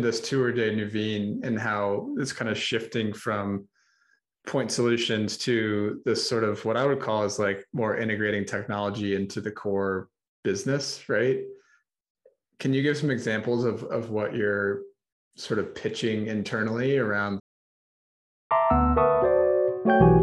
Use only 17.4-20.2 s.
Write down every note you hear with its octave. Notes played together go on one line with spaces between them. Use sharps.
E5 A5 A#5 C6 D6
D2 B3 F#5 E6
A#4 B4 E5 A5 C#6 D#6
F#4 C5 D5
A3 F#4 C#5 G5 G6
B1 E3 F#4 G4 G#5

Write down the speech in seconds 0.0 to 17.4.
this tour de Nuveen and how it's kind of shifting from point solutions to this sort of what I would call is like more integrating technology into the core business, right? Can you give some examples of, of what you're sort of pitching internally around